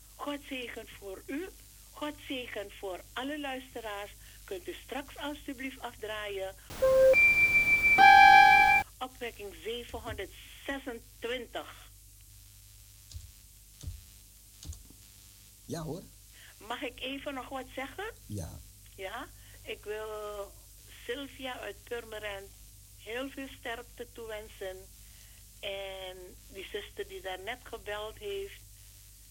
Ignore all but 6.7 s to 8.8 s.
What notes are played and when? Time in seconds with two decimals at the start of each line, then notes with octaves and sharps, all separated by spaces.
6.82 C5
7.14 D7
7.98 G5 G#5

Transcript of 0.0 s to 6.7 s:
God zegen voor u. God zegen voor alle luisteraars. Kunt u straks alstublieft afdraaien.